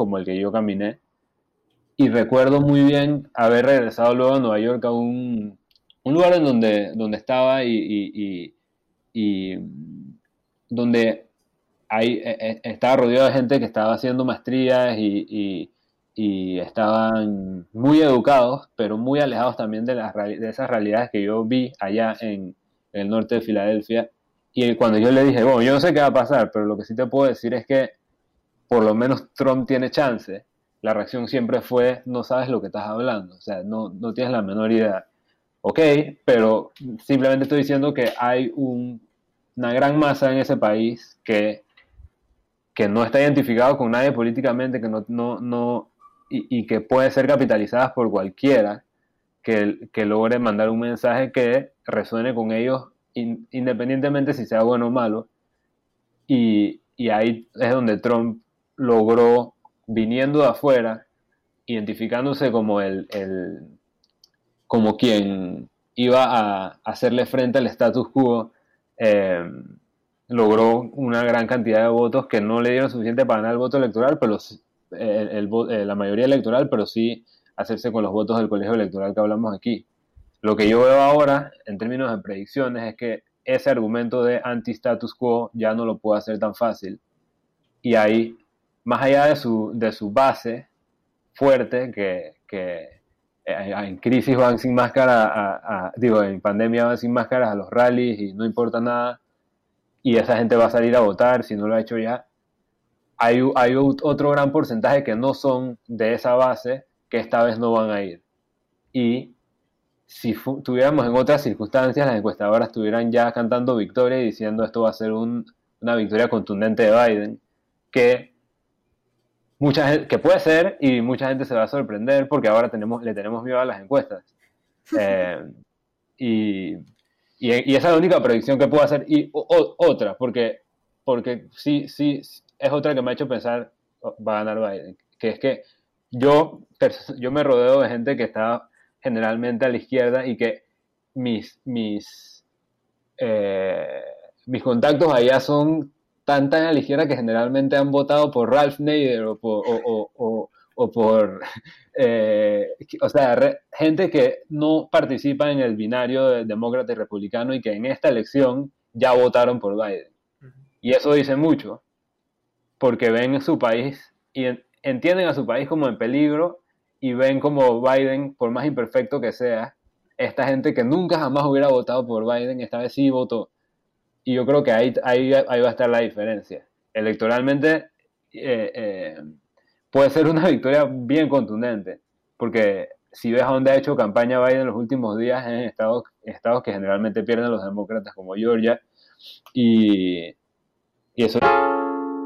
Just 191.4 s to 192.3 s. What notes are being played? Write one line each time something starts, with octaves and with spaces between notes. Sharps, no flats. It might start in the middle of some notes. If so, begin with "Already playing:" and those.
C#4 F4 G#4 A4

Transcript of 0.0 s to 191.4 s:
como el que yo caminé. Y recuerdo muy bien haber regresado luego a Nueva York a un, un lugar en donde, donde estaba y, y, donde ahí, e, e, estaba rodeado de gente que estaba haciendo maestrías y, estaban muy educados, pero muy alejados también de, las, de esas realidades que yo vi allá en, el norte de Filadelfia. Y cuando yo le dije, bueno, yo no sé qué va a pasar, pero lo que sí te puedo decir es que por lo menos Trump tiene chance, la reacción siempre fue, no sabes lo que estás hablando, o sea, no, no tienes la menor idea. Ok, pero simplemente estoy diciendo que hay un, una gran masa en ese país que, que no está identificado con nadie políticamente, que no, no y, que puede ser capitalizadas por cualquiera que, que logre mandar un mensaje que resuene con ellos in, independientemente si sea bueno o malo. Y, y ahí es donde Trump logró, viniendo de afuera, identificándose como el, el como quien iba a hacerle frente al status quo, eh, logró una gran cantidad de votos que no le dieron suficiente para ganar el voto electoral, pero el, el, la mayoría electoral, pero sí hacerse con los votos del colegio electoral que hablamos aquí. Lo que yo veo ahora, en términos de predicciones, es que ese argumento de anti-status quo ya no lo puede hacer tan fácil. Y ahí más allá de su, de su base fuerte, que, que eh, en crisis van sin máscara, a, a, digo, en pandemia van sin máscaras a los rallies y no importa nada, y esa gente va a salir a votar si no lo ha hecho ya, hay, hay otro gran porcentaje que no son de esa base que esta vez no van a ir. Y si tuviéramos en otras circunstancias, las encuestadoras estuvieran ya cantando victoria y diciendo esto va a ser una victoria contundente de Biden, que mucha que puede ser y mucha gente se va a sorprender porque ahora tenemos, le tenemos miedo a las encuestas. Eh, y, y, esa es la única predicción que puedo hacer. Y otra, porque, porque sí, sí, es otra que me ha hecho pensar oh, va a ganar Biden, que es que yo, yo me rodeo de gente que está generalmente a la izquierda y que mis, mis, eh, mis contactos allá son tan tan a la izquierda que generalmente han votado por Ralph Nader o por, o, por eh, o sea, gente que no participa en el binario de demócrata y republicano y que en esta elección ya votaron por Biden. Y eso dice mucho, porque ven su país y entienden a su país como en peligro y ven como Biden, por más imperfecto que sea, esta gente que nunca jamás hubiera votado por Biden, esta vez sí votó. Y yo creo que ahí, ahí, ahí va a estar la diferencia. Electoralmente eh, eh, puede ser una victoria bien contundente, porque si ves a dónde ha hecho campaña Biden en los últimos días en estados, estados que generalmente pierden los demócratas como Georgia, y, y eso